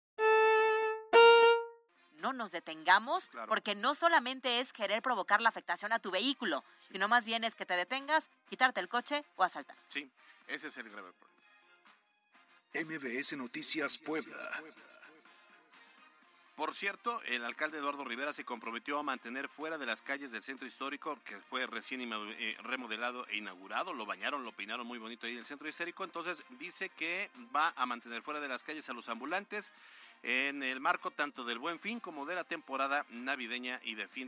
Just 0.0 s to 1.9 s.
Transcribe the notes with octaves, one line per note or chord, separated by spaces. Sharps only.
A4
A#4